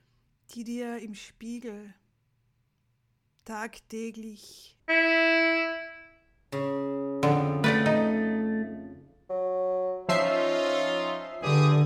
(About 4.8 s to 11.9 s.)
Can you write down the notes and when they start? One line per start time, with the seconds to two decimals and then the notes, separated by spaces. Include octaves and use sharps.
4.89 E4
6.52 C#3
7.23 F2 D3
7.64 A3 B4 D5 F#5
7.86 D#4
9.30 F#3
10.09 F3 C#4 D#4 F4 E5 C7
11.43 G2 D3 G4 G#4 D#6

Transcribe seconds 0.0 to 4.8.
die dir im Spiegel tagtäglich